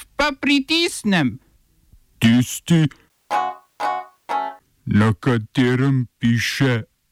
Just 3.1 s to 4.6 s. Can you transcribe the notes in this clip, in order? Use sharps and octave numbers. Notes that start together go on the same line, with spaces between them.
C#3 G#3 D#4 F#4
C#3 G#3 D#4 F#4
F#3 A3 C#4